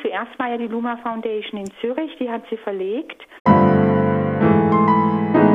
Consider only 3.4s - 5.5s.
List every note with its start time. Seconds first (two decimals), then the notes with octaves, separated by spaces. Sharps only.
3.46 G2 D3 F3 A3 C4 B5
4.40 G#2 E3 A3
4.72 C6
4.88 B5
5.34 A2 E3 G#3 B3 D#4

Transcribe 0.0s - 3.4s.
Zuerst war ja die Luma Foundation in Zürich, die hat sie verlegt.